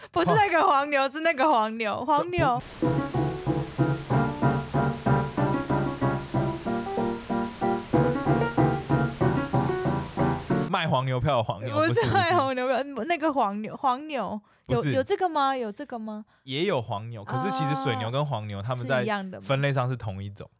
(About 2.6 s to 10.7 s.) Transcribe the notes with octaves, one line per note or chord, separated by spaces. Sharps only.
D2 C#3 E3 B3
C#4
D2 C#3 E3 F#4
D2 C#3 E3
D2 C#3 E3
D2 C#3 G3 A#3 D4
D2 C#3 G3 A#3
D2 C#3 G3 A#3
D2 C#3 G3 A#3
C#2 C#3 G3 D4
C#4
C#2 C#3 G3 D4
C#4
C#2 C#3 G3 C#4
C#2 C#3 G3 E4
A#2 G3 A#3
G4
A#2 G3 A#3 A#4
A#2 G3 A#3
A#2 G3 A#3 G4
D2 C#3 E3 A#3 B3
B3
C#4
D2 C#3 E3 A#3 G4
A#4
D2 C#3 E3 A#3 G4
D2 C#3 E3 A#3
E2 C#3 G3 F#4
C#4
E2 C#3 G3 G4
F#4
E2 C#3 G3
E2 C#3 G3 G4
D3 F#3 A#3